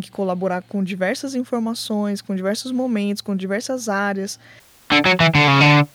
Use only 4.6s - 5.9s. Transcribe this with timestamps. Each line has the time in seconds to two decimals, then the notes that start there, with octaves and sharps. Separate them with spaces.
4.92 D3
5.05 F#3
5.20 E3
5.35 D3
5.48 C#3
5.61 D3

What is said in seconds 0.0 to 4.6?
que colaborar com diversas informações, com diversos momentos, com diversas áreas.